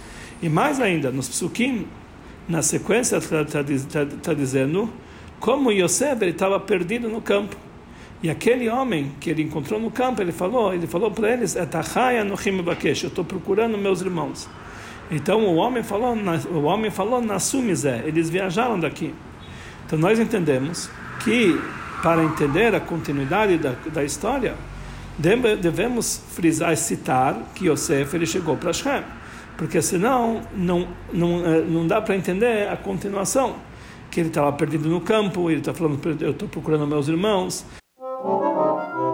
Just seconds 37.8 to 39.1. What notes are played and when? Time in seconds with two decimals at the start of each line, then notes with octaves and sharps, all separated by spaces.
37.99 C4
38.21 C3 G3 A3 C#4
38.40 D4 E4 C#5
38.52 D3 F#3 G#3 C4 D#4
38.76 F5
38.91 C3 E4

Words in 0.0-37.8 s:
E mais ainda, nos psukim, na sequência está tá, tá, tá dizendo como Yosef estava perdido no campo. E aquele homem que ele encontrou no campo, ele falou, ele falou para eles, eu estou procurando meus irmãos. Então o homem falou, o homem falou na Sumizé, eles viajaram daqui. Então nós entendemos que para entender a continuidade da, da história, devemos frisar, citar que Yosef ele chegou para Shem porque senão não, não, eh, não dá para entender a continuação. Que ele estava perdido no campo, ele está falando, eu estou procurando meus irmãos,